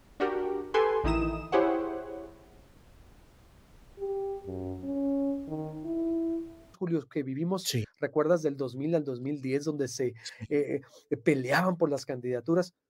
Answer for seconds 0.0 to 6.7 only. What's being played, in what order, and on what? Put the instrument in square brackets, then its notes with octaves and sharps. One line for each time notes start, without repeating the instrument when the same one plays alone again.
[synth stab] D4 F#4 G4 A#4
G4 A4 B4 G#5 C6
A1 D#3 D#4 E4 D#6 E7
E4 G4 G#4 C5 C#5 F#5
[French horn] G4
F#2
C#4
D#3
E4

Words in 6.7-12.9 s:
Julio, que vivimos, recuerdas del 2000 al 2010, donde se eh, eh, peleaban por las candidaturas,